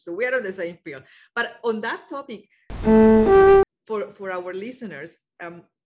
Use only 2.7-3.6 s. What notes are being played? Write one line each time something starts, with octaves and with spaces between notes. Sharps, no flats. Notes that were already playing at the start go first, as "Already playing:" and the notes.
A3
G4